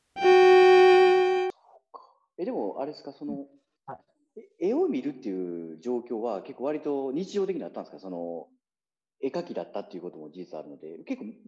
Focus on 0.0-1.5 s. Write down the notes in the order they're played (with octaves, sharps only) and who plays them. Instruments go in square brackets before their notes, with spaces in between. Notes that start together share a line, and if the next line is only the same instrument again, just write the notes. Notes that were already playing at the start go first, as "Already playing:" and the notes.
[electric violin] F#4 G5